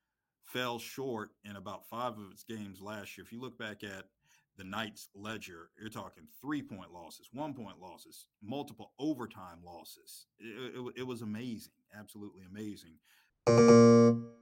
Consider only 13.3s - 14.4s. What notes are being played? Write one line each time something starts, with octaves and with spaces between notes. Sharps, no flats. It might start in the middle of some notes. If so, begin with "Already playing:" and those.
A#2
A#2
A#2